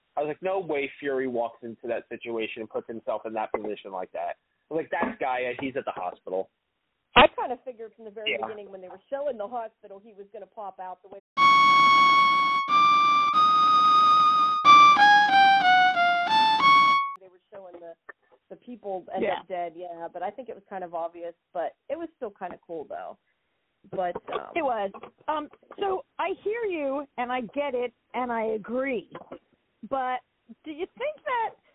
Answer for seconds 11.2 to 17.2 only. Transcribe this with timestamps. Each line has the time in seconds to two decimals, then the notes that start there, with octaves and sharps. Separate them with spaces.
11.39 C#6
12.70 D6
13.35 D#6
14.66 D6
14.99 G#5
15.31 G5
15.63 F#5
15.97 F5
16.29 A5
16.62 C#6